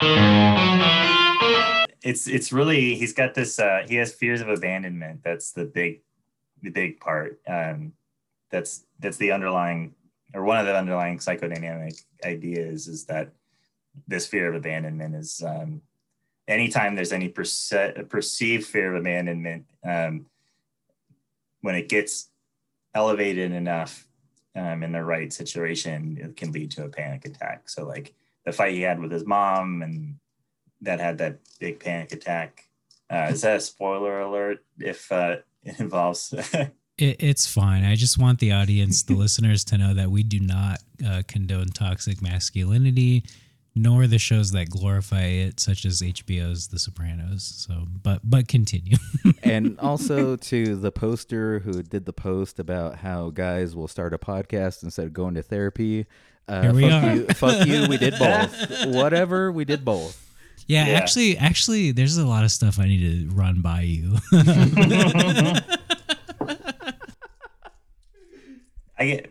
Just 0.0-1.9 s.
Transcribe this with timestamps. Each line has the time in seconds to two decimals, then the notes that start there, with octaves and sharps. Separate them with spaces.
0.02 D#3
0.16 G#2
0.57 F#3
0.82 E3
1.04 F4
1.41 A#3
1.54 E5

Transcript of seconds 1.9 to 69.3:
it's it's really he's got this uh, he has fears of abandonment. That's the big the big part. Um, that's that's the underlying or one of the underlying psychodynamic ideas is that this fear of abandonment is um, anytime there's any perce- perceived fear of abandonment um, when it gets elevated enough um, in the right situation it can lead to a panic attack so like the fight he had with his mom and that had that big panic attack uh, is that a spoiler alert if uh, it involves It, it's fine. I just want the audience, the listeners, to know that we do not uh, condone toxic masculinity, nor the shows that glorify it, such as HBO's The Sopranos. So, but but continue. and also to the poster who did the post about how guys will start a podcast instead of going to therapy. Uh, Here we fuck are. You, fuck you. We did both. Whatever. We did both. Yeah, yeah, actually, actually, there's a lot of stuff I need to run by you. I get.